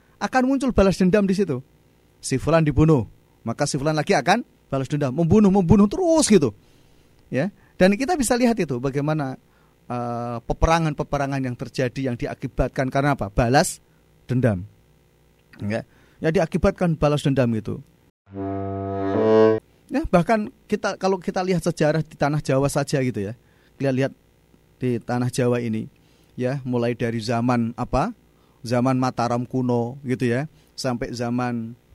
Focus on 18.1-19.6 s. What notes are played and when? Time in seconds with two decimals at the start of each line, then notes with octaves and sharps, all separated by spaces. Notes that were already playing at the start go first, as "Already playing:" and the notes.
18.29 G2
19.14 A2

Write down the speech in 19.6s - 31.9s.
Ya, bahkan kita kalau kita lihat sejarah di tanah Jawa saja gitu ya. Kita lihat di tanah Jawa ini ya, mulai dari zaman apa? Zaman Mataram kuno gitu ya, sampai zaman